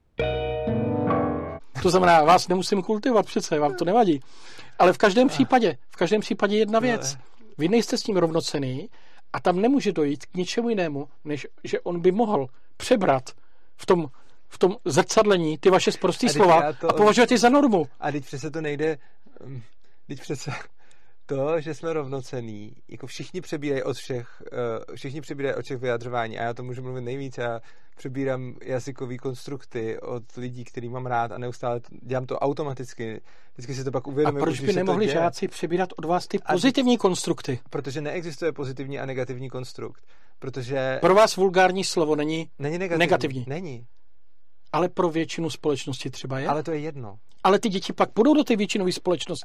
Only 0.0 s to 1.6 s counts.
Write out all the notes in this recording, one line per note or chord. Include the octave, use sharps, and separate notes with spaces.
B1 A#4 D#5 F#5
G#2 B2 D3 A3 B3
E2 G5 C#6